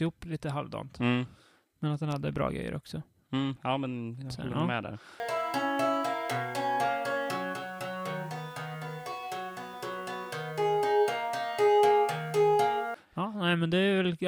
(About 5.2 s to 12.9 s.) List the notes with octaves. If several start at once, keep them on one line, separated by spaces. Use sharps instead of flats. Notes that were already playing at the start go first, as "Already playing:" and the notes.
Already playing: A#3
E4
C#4
E4
A#3
B2
C#4
A#3
C#4
F#3
F#3
F#3
D#3
B3
D#3
B3
F#4
F#3
B3
F#3
B3
D#3
G#4
D#4
A#3
D#4
G#4
A#3
D#3
G#4
A#3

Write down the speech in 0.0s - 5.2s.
ihop lite halvdant. Mm. Men att den hade bra grejer också. Mm. Ja, men jag håller ja. med där.